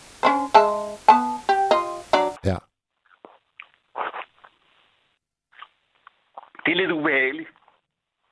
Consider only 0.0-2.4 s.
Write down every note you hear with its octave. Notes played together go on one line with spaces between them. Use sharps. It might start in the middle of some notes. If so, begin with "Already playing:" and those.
C#4 D4 C5
G#3 E5 A5
B3 A5
G4
F4 D#5
F#3 D4 D5